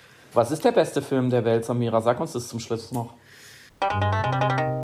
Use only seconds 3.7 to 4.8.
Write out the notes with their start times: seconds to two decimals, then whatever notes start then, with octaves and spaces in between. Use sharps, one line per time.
3.82 G3
3.90 G2 G#3
4.02 G#3
4.12 A3
4.24 C3 G#3
4.32 G3
4.41 G#3
4.50 G3
4.58 D#3